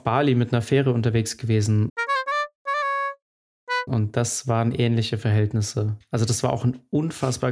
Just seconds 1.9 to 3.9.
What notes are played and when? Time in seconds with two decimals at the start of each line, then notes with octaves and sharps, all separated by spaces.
1.98 A#4
2.08 C#5
2.15 C5
2.27 C#5
2.32 D5
2.67 C#5
2.74 D5
2.82 C#5
3.69 B4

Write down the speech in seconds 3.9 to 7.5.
und das waren ähnliche Verhältnisse. Also das war auch ein unfassbar